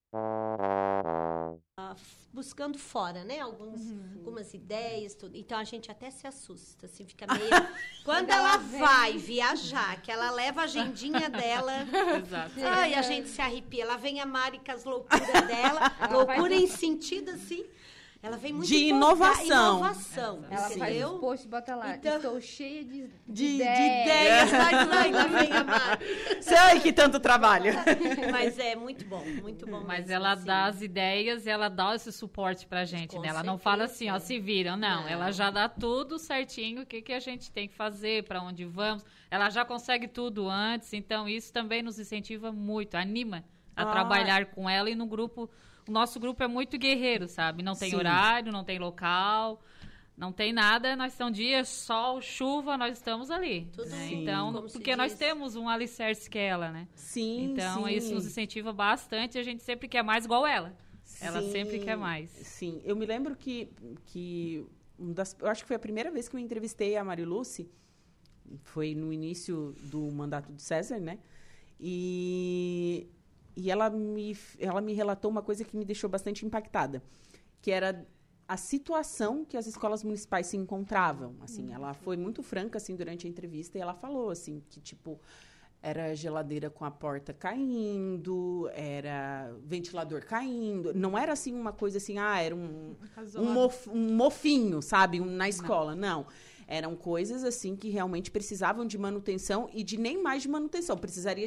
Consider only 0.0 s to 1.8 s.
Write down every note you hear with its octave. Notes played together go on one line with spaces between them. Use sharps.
A2
G2
E2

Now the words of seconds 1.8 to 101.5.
f- buscando fora, né? Alguns, Algumas ideias, tudo. Então, a gente até se assusta, assim, fica meio... Quando ela vai viajar, que ela leva a agendinha dela... Exato. Ai, a gente se arrepia. Ela vem a Mari com as loucuras dela. Ela loucura faz- em sentido, assim... Ela vem muito De inovação. inovação, Ela faz entendeu? os posts e bota lá. Então- Estou cheia de, de, De, de ideias. Mari. Sei que tanto trabalho. Mas é muito bom, muito bom. Mas mesmo, ela assim. dá as ideias e ela dá esse suporte pra gente, Com né? Ela não certeza. fala assim, ó, se viram, não. Não. Ela já dá tudo certinho, o que, que a gente tem que fazer, pra onde vamos. Ela já consegue tudo antes, então isso também nos incentiva muito, anima a Ah. trabalhar com ela e no grupo. O nosso grupo é muito guerreiro, sabe? Não tem Sim. horário, não tem local. Não tem nada, nós estamos dias, sol, chuva, nós estamos ali. Tudo né? sim. Então, porque nós temos um alicerce que é ela, né? Sim, Então, sim. isso nos incentiva bastante. A gente sempre quer mais igual ela. Ela Sim, sempre quer mais. Sim, eu me lembro que, que um das, eu acho que foi a primeira vez que eu entrevistei a Mariluce, foi no início do mandato do César, né? E, e ela, me, ela me relatou uma coisa que me deixou bastante impactada, que era a situação que as escolas municipais se encontravam. Assim, ela foi muito franca assim durante a entrevista e ela falou assim que tipo Era geladeira com a porta caindo, era ventilador caindo. Não era assim uma coisa assim, ah, era um, um, mof- um mofinho, sabe, um- na escola. Não. Eram coisas assim que realmente precisavam de manutenção e de nem mais de manutenção, precisaria